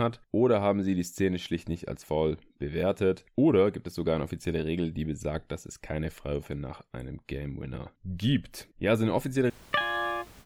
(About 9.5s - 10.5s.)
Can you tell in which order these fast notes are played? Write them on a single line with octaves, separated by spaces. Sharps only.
D5 G#5 F4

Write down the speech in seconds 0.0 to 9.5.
hat? Oder haben sie die Szene schlicht nicht als Foul bewertet? Oder gibt es sogar eine offizielle Regel, die besagt, dass es keine Freiwürfe nach einem Game Winner gibt? Ja, also eine offizielle